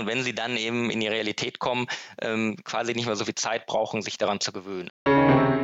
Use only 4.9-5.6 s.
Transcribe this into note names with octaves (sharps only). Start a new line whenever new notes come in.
C#3 C#4
D#3
C3 C4